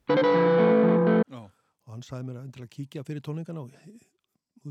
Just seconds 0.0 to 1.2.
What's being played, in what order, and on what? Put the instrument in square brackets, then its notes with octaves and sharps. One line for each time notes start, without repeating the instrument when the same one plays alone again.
[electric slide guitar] D3 B4
C5
B4
F3
A3
F3
A3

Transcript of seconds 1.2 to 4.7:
Já. og hann sagði mér að endilega kíkja fyrir tónleikana og þú